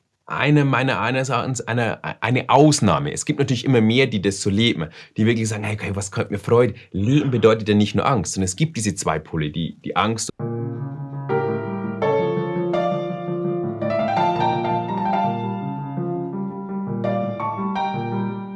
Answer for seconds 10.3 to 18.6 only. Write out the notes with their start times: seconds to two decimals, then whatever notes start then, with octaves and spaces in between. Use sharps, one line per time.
10.39 A#2
10.58 C#3
10.75 C#3
10.94 C#3
11.12 C#3
11.29 A2 G4 A#4
11.48 A2
11.65 G3
11.84 A2
12.02 C#3 A4 C#5
12.19 F3
12.37 F3
12.56 F3
12.73 F3 D5 F5
12.92 F3
13.10 F3
13.28 F3
13.45 F3
13.63 A2
13.82 A2 D5
13.90 E5
13.99 A2 F5
14.08 G5
14.17 F3 F5 A5
14.36 A#2 A5
14.40 G5 A#5
14.52 A#2
14.64 F5 A5
14.70 F3
14.88 G3 A#5
14.97 A5
15.05 G3 G5
15.13 F5 A5
15.24 A#2
15.43 G3
15.61 C#3
15.78 C#3
15.97 F3
16.15 C#3
16.33 G3
16.50 G3
16.69 G3
16.87 A#2
17.04 G3 D5 F5
17.22 A2
17.40 A2 A5 C#6
17.57 G3
17.75 G3 G5 A#5
17.94 A#2
18.12 G3
18.30 G3